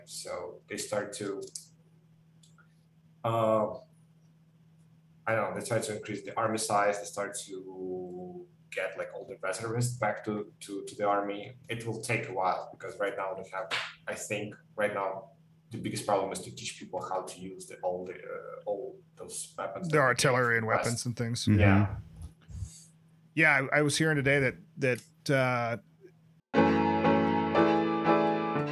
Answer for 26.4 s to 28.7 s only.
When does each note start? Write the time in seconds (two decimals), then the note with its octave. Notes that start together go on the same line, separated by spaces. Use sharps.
26.54 F#2 E3 A3 C#4
27.04 F#2 E3 A3 C#4
27.55 E3 A3 E4 G#4 D5
28.05 E3 A3 E4 G#4 D5
28.55 D3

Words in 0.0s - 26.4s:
So they start to, uh, I don't know, they start to increase the army size. They start to get like all the reservists back to, to, to the army. It will take a while because right now they have, I think, right now the biggest problem is to teach people how to use the, all the uh, all those weapons. the that artillery and from the West. weapons and things Mhm. Yeah. yeah I, I was hearing today that that uh,